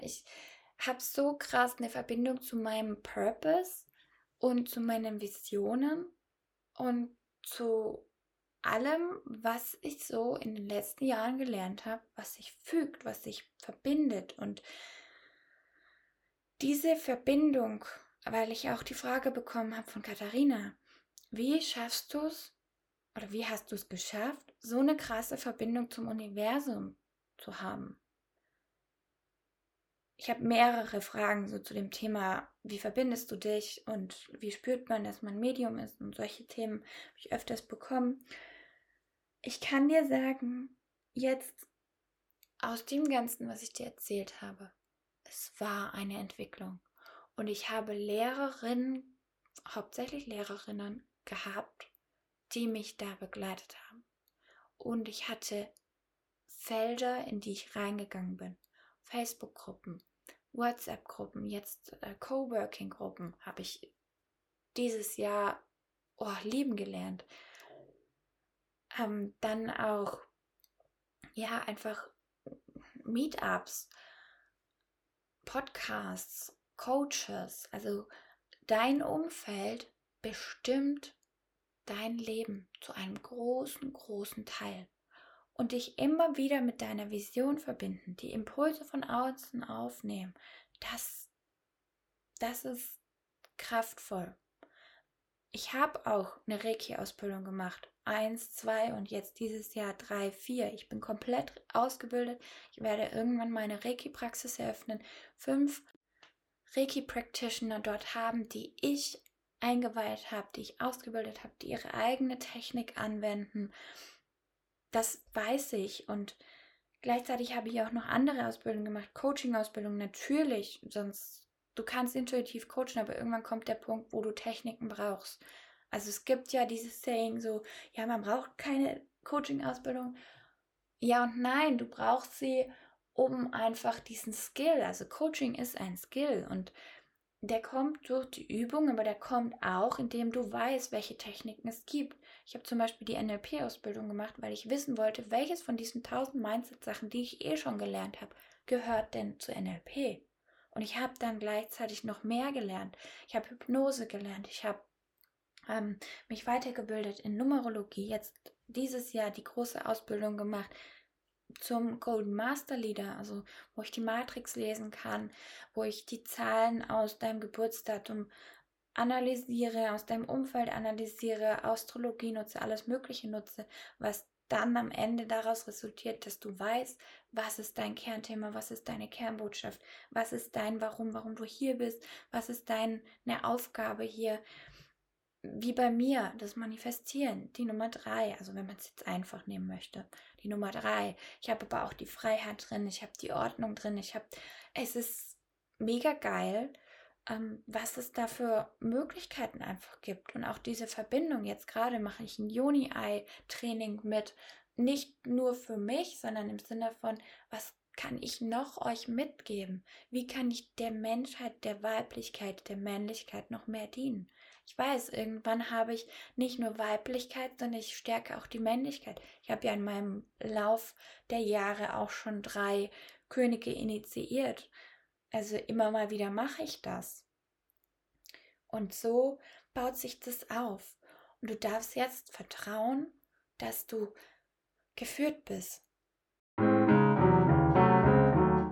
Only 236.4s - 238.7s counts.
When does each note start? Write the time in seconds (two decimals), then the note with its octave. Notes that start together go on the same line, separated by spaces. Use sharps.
236.58 A2 G#3 C4
236.87 C#3 G#3 D#4
237.16 E2 C3 F#3
237.45 D#2 C#3 E3
237.75 C3 F#3 A3 C#4 F#4
238.03 C#2 C#3 G#3 C4
238.33 D#2 D#3 F#3 A3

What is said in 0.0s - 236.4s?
Ich habe so krass eine Verbindung zu meinem Purpose und zu meinen Visionen und zu allem, was ich so in den letzten Jahren gelernt habe, was sich fügt, was sich verbindet. Und diese Verbindung, weil ich auch die Frage bekommen habe von Katharina, wie schaffst du es oder wie hast du es geschafft, so eine krasse Verbindung zum Universum zu haben? Ich habe mehrere Fragen so zu dem Thema, wie verbindest du dich und wie spürt man, dass man Medium ist und solche Themen habe ich öfters bekommen. Ich kann dir sagen, jetzt aus dem Ganzen, was ich dir erzählt habe, es war eine Entwicklung. Und ich habe Lehrerinnen, hauptsächlich Lehrerinnen gehabt, die mich da begleitet haben. Und ich hatte Felder, in die ich reingegangen bin. Facebook-Gruppen, WhatsApp-Gruppen, jetzt äh, Coworking-Gruppen habe ich dieses Jahr oh, lieben gelernt. Ähm, dann auch, ja, einfach Meetups, Podcasts, Coaches. Also dein Umfeld bestimmt dein Leben zu einem großen, großen Teil und dich immer wieder mit deiner Vision verbinden, die Impulse von außen aufnehmen, das, das ist kraftvoll. Ich habe auch eine Reiki-Ausbildung gemacht. Eins, zwei und jetzt dieses Jahr drei, vier. Ich bin komplett ausgebildet. Ich werde irgendwann meine Reiki-Praxis eröffnen. Fünf Reiki-Practitioner dort haben, die ich eingeweiht habe, die ich ausgebildet habe, die ihre eigene Technik anwenden das weiß ich und gleichzeitig habe ich auch noch andere Ausbildungen gemacht, Coaching-Ausbildung natürlich, sonst du kannst intuitiv coachen, aber irgendwann kommt der Punkt, wo du Techniken brauchst. Also es gibt ja dieses Saying so, ja, man braucht keine Coaching-Ausbildung. Ja und nein, du brauchst sie, um einfach diesen Skill, also Coaching ist ein Skill und der kommt durch die Übung, aber der kommt auch, indem du weißt, welche Techniken es gibt. Ich habe zum Beispiel die NLP-Ausbildung gemacht, weil ich wissen wollte, welches von diesen tausend Mindset-Sachen, die ich eh schon gelernt habe, gehört denn zu NLP. Und ich habe dann gleichzeitig noch mehr gelernt. Ich habe Hypnose gelernt. Ich habe ähm, mich weitergebildet in Numerologie. Jetzt dieses Jahr die große Ausbildung gemacht zum Golden Master Leader, also wo ich die Matrix lesen kann, wo ich die Zahlen aus deinem Geburtsdatum analysiere, aus deinem Umfeld analysiere, Astrologie nutze, alles Mögliche nutze, was dann am Ende daraus resultiert, dass du weißt, was ist dein Kernthema, was ist deine Kernbotschaft, was ist dein Warum, warum du hier bist, was ist deine Aufgabe hier wie bei mir, das Manifestieren, die Nummer drei, also wenn man es jetzt einfach nehmen möchte, die Nummer drei. Ich habe aber auch die Freiheit drin, ich habe die Ordnung drin, ich habe, es ist mega geil, ähm, was es da für Möglichkeiten einfach gibt. Und auch diese Verbindung, jetzt gerade mache ich ein Joni-Eye-Training mit, nicht nur für mich, sondern im Sinne von, was kann ich noch euch mitgeben? Wie kann ich der Menschheit, der Weiblichkeit, der Männlichkeit noch mehr dienen? Ich weiß, irgendwann habe ich nicht nur Weiblichkeit, sondern ich stärke auch die Männlichkeit. Ich habe ja in meinem Lauf der Jahre auch schon drei Könige initiiert. Also immer mal wieder mache ich das. Und so baut sich das auf. Und du darfst jetzt vertrauen, dass du geführt bist,